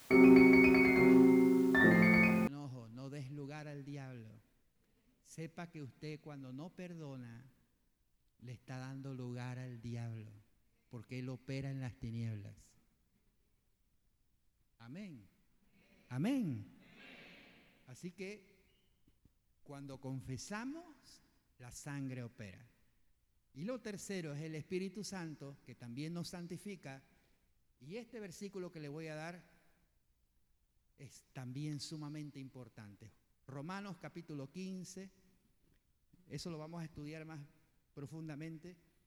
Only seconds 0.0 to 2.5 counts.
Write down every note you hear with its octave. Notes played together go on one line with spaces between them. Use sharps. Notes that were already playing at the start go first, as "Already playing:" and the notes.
C3 F#3 C#7
D#7
C#7
C#7
D#7
C#7
C7
C3 F#3 C7
A6
A2 F3 A#6
C7
C#7
C#7
D#7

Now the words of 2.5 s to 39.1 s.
enojo, no des lugar al diablo. Sepa que usted cuando no perdona, le está dando lugar al diablo, porque él opera en las tinieblas. Amén. Amén. Así que cuando confesamos, la sangre opera. Y lo tercero es el Espíritu Santo, que también nos santifica. Y este versículo que le voy a dar es también sumamente importante. Romanos capítulo 15, eso lo vamos a estudiar más profundamente,